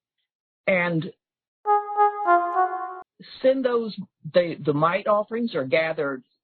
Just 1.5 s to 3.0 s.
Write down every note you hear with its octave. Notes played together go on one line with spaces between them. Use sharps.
G#4
G#4
F4
F#4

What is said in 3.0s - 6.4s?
send those, the mite offerings are gathered